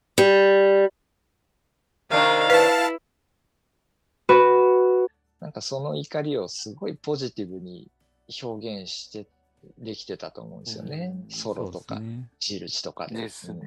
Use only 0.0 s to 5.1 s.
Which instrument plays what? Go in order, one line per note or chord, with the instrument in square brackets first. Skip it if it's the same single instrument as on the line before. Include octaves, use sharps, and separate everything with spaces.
[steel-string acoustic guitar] G3
[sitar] C3 D#3 D4 [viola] A#4 F5
[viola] E4 [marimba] B4 [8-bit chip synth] F5 A5
[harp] F#4 B4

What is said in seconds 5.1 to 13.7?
なんかその怒りをすごいポジティブに表現してできてたと思うんですよね。うんソロとか、そうですね印とかで。ですね。